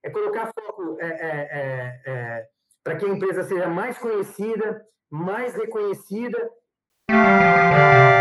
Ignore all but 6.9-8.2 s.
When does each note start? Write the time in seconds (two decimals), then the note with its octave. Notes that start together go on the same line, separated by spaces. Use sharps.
7.09 A3 G4 F5
7.24 G3
7.40 F3
7.56 F3
7.71 D3 G4 D5 F5
7.92 C3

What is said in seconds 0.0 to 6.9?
É colocar foco é, é, é, é para que a empresa seja mais conhecida, mais reconhecida,